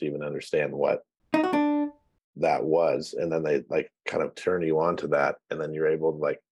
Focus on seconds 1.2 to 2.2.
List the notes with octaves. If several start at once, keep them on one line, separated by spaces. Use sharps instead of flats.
D#4
F#4
D4